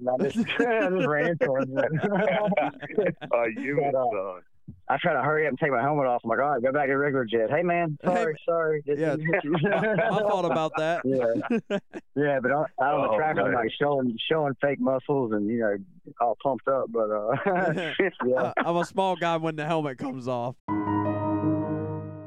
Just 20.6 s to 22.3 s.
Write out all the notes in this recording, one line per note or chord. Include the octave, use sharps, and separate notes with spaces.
G#2 B5
G#2 A#5
G#2 D#5
G#2
D#3
G#2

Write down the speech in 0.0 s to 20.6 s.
And I just, I just ran into him. uh, you But, uh, son. I try to hurry up and take my helmet off. I'm like, all right, go back to regular Jed. Hey man, sorry, sorry. Yeah. I thought about that. yeah, yeah, but out out on the Oh, track, I'm like showing showing fake muscles and you know all pumped up. But uh, yeah, I'm a small guy when the helmet comes off.